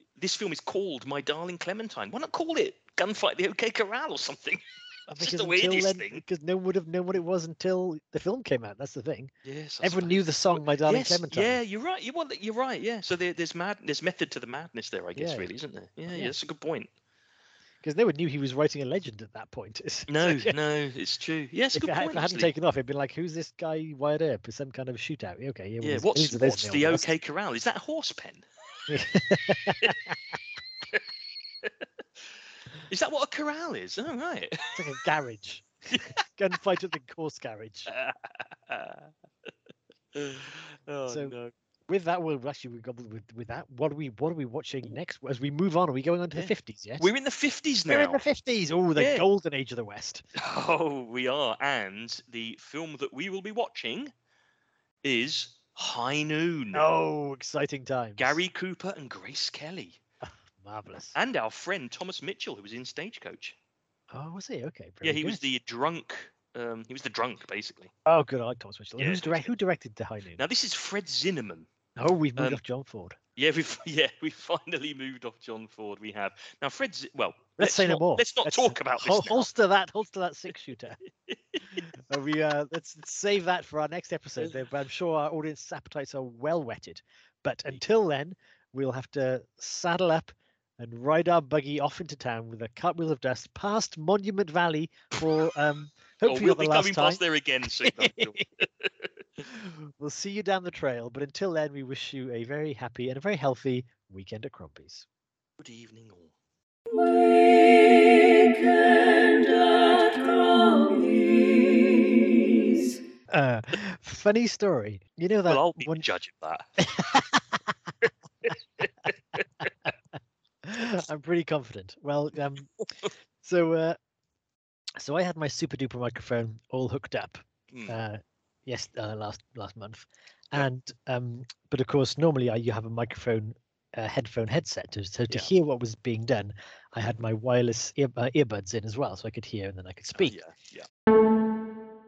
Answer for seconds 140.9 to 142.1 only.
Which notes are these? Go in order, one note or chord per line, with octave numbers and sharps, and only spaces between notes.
A3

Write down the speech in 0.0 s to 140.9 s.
this film is called My Darling Clementine. Why not call it Gunfight the OK Corral or something? It's just the weirdest then- thing. Because no one would have known what it was until the film came out. That's the thing. Yes. Everyone knew the song "My Darling yes, Clementine." Yeah, you're right. You well, you're right. Yeah. So there, there's mad, there's method to the madness there, I guess. Yeah. Really, isn't there? Yeah, yeah. Yeah. That's a good point. because no one knew he was writing a legend at that point. No, no, it's true. Yes, if, good it, had- point. if it hadn't taken off, it'd been like, "Who's this guy Wyatt Earp?" It's some kind of shootout. Okay, yeah. yeah, what's loads of those what's the OK Corral? Is that a horse pen? Is that what a corral is? Oh right. It's like a garage. Gunfight at the course garage. oh So- no. With that, we'll actually we got with with that. What are we what are we watching next? As we move on, are we going on to Yeah. the fifties yet? We're in the fifties now. We're in the fifties. Oh, the Yeah. golden age of the West. Oh, we are. And the film that we will be watching is High Noon. Oh, exciting times. Gary Cooper and Grace Kelly. Marvelous. And our friend Thomas Mitchell, who was in Stagecoach. Oh, was he? Okay. yeah, he was the drunk. Um, he was the drunk, basically. Oh, good. I like Thomas Mitchell. Yeah, Who's direct? Who directed the High Noon? Now this is Fred Zinnemann. Oh, we've moved um, off John Ford. Yeah, we've yeah we finally moved off John Ford. We have now Fred. Z- well, Let's, say not, no more. Let's not talk about this. hol- now. Holster that. Holster that six shooter. We uh, let's save that for our next episode. I'm sure our audience appetites are well whetted. But until then, we'll have to saddle up and ride our buggy off into town with a cartwheel of dust past Monument Valley for um Oh, hopefully we'll not the be last coming time. past there again soon. We'll see you down the trail. But until then, we wish you a very happy and a very healthy weekend at Crombie's. Good evening, all. Weekend at Crombie's. Uh, funny story. You know that Well, I'll be one the judge of that. I'm pretty confident. Well, um, so uh, so I had my super duper microphone all hooked up. Hmm. Uh, yes, uh, last last month, and um, but of course normally I, you have a microphone uh, headphone headset. To, so to Yeah. hear what was being done, I had my wireless ear, uh, earbuds in as well, so I could hear and then I could Oh, speak. yeah, yeah.